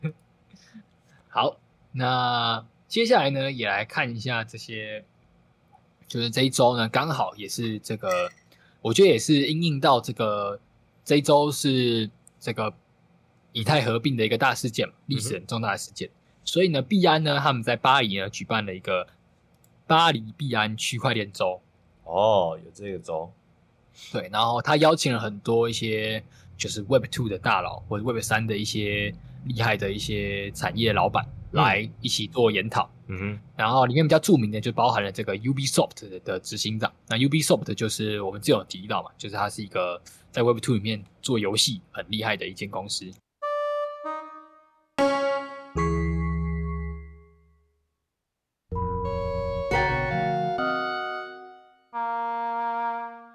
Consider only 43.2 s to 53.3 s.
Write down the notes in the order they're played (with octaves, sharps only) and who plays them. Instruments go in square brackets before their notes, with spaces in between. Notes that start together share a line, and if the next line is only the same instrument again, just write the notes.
[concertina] D5
D#4
[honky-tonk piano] C#4
[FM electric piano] D2 E3 G#4 C#6 B6 C7
[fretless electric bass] D#1 A1 F2 [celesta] A#4 B5
[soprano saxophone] C#5
[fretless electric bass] B1 C#3 [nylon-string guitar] F#4 A#4 G5 [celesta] A6 B6 C#7
[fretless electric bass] A#1 B2 D3 [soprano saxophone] C#5
[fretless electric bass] D3 F3 A3 [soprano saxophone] F5
[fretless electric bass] C4 [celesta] D#5 D#6 F6 [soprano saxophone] F#5
[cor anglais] A#3